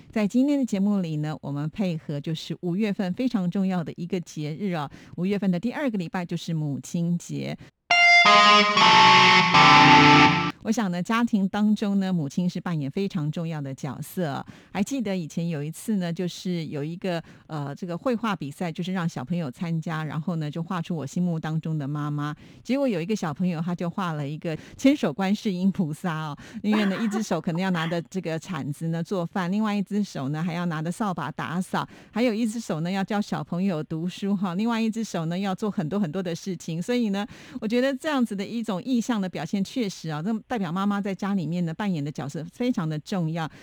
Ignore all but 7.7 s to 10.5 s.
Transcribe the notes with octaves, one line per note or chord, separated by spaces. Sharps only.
F5
G#3 D#5
F3 F#3
F2 D3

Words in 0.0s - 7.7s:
在今天的节目里呢，我们配合就是五月份非常重要的一个节日啊，五月份的第二个礼拜就是母亲节。